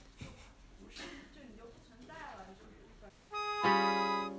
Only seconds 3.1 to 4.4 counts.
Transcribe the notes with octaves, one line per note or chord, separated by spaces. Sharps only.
G#4 D#6
G3 C#4 F4 B5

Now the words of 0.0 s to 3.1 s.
就不是，就你就不存在了，就是一般。